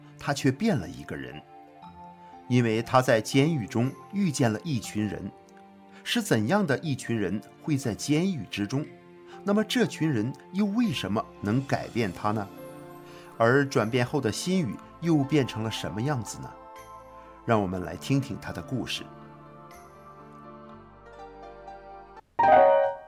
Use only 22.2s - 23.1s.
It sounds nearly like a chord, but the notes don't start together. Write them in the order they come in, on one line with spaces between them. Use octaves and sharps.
A#5 G5 D#5 F#5 C#5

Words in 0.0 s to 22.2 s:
他却变了一个人，因为他在监狱中遇见了一群人。是怎样的一群人会在监狱之中？那么这群人又为什么能改变他呢？而转变后的心雨又变成了什么样子呢？让我们来听听他的故事。